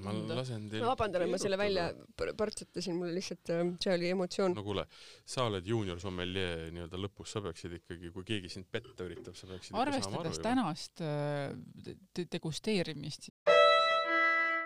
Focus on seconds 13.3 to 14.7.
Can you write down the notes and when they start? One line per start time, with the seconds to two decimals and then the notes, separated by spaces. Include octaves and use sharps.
13.47 B4 D5 E5
14.06 E4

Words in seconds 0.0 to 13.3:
tunda. ma lasen teil ma vabandan, et ma selle välja partsetasin, mul lihtsalt, äh, see oli emotsioon. no kuule, sa oled juunior sommeljee nii-öelda lõpus, sa peaksid ikkagi, kui keegi sind petta üritab, sa peaksid arvestades tänast äh, te degusteerimist,